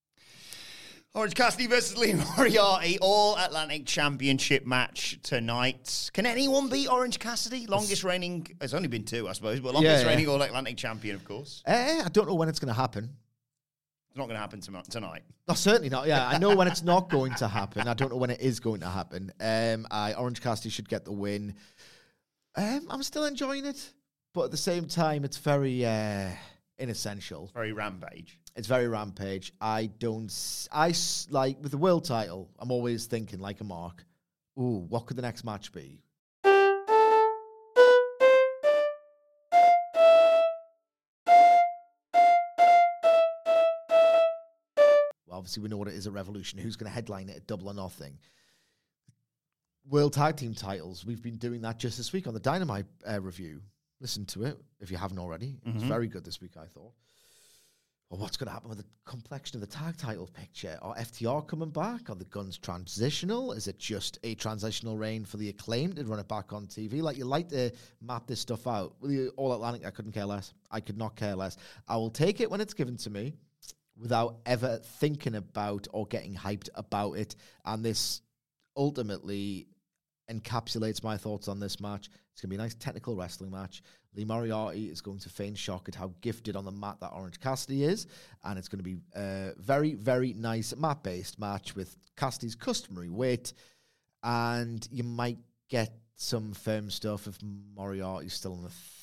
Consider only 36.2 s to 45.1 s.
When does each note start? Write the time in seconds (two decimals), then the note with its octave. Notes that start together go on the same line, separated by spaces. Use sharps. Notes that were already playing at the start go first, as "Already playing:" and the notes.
36.45 G4
36.89 A4
37.77 B4
38.20 C5
38.64 D5
39.53 F5
39.96 E5
41.28 F5
42.14 F5
42.59 F5
43.03 E5
43.46 E5
43.91 E5
44.78 D5